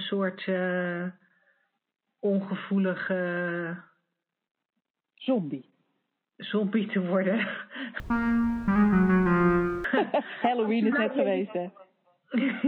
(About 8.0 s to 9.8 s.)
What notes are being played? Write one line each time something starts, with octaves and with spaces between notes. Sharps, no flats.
A#3
G3
G#3
F#3
F#3
F3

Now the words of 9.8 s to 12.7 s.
Halloween is net geweest, hè?